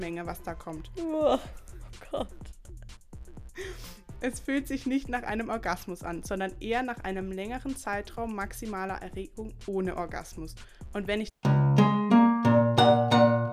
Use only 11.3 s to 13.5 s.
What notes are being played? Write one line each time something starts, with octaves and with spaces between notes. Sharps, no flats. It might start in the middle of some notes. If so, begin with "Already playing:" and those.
C#2
G#3
A#3
A#2
A#2 F#5
A#2 F#5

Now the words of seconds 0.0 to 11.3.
Menge, was da kommt. Oh, Gott. Es fühlt sich nicht nach einem Orgasmus an, sondern eher nach einem längeren Zeitraum maximaler Erregung ohne Orgasmus. Und wenn ich